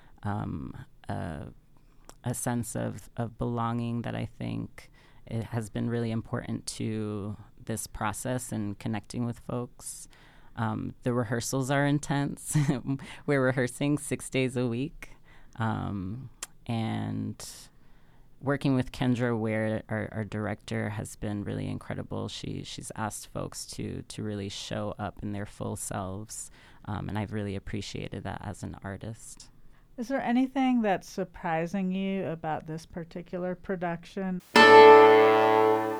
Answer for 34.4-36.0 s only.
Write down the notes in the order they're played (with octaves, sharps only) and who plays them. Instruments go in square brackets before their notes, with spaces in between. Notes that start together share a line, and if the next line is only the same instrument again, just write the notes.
[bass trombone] A2 [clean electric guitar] D4 [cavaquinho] A4